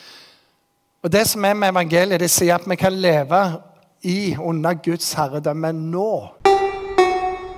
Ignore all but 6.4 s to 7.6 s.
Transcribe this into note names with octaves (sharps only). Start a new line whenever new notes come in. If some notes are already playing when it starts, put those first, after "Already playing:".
G4
F#4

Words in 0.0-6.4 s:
Og Det som er med evangeliet, det sier at vi kan leve i under Guds herredømme nå.